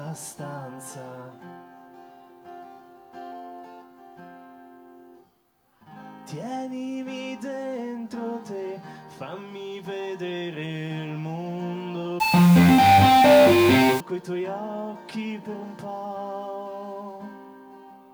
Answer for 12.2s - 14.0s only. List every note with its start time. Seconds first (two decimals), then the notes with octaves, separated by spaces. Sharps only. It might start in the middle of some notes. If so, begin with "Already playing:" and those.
Already playing: A5
12.34 F3
12.56 C4
12.78 G2 G5
13.01 C4 G5
13.24 C4 D5
13.46 G2 F4
13.69 C4 G4